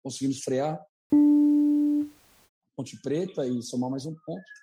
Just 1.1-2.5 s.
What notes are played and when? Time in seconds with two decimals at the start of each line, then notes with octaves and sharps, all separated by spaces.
1.12 D4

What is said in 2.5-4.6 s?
Ponte Preta e somar mais um ponto.